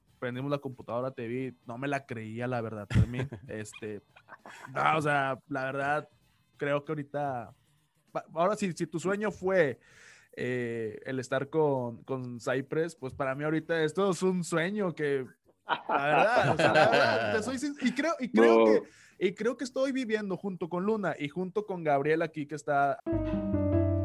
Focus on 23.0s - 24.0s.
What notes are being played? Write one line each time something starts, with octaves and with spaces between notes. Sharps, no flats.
E4
G1 D#4
G3
F#2 D4
F#2 E4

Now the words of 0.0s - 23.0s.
prendimos la computadora, te vi, no me la creía, la verdad, Fermín. este, no, o sea, la verdad, creo que ahorita, ahora sí, si tu sueño fue eh, el estar con, con Cypress, pues para mí ahorita esto es un sueño que, la verdad, o sea, la verdad, te soy sin- y creo, y creo No. que, y creo que estoy viviendo junto con Luna y junto con Gabriel aquí que está